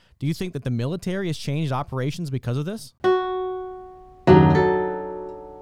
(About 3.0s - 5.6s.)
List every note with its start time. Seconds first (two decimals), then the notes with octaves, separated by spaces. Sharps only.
3.04 F#4
4.27 F#1 D#2 D#3 F#3 D4 D#4
4.55 F#4 A4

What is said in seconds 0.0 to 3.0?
Do you think that the military has changed operations because of this?